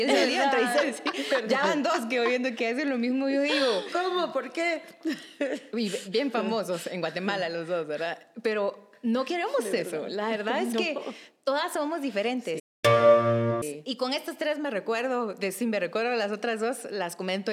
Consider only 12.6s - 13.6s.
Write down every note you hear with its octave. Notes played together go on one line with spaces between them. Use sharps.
A#2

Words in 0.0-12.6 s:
Y él salía ¿Verdad? entrevistas. Ya van dos que oyendo que hacen lo mismo. Yo digo, ¿Cómo? ¿Por qué? y bien famosos en Guatemala los dos, ¿verdad? Pero no queremos eso. La verdad es que todas somos diferentes.